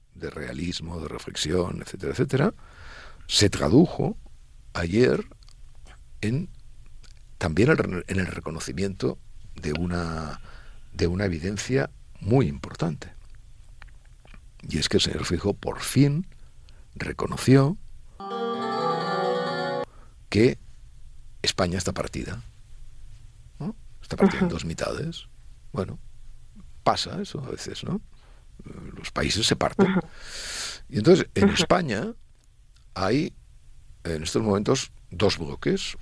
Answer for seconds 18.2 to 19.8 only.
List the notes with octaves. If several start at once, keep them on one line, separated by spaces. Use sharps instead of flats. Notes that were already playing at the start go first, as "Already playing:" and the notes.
Already playing: G3
A#3
C3
A4
G#4
E3 G4
F#4
F#3 F4
G4
F#4
B3 F#4
F#4
C#3 F4
F#4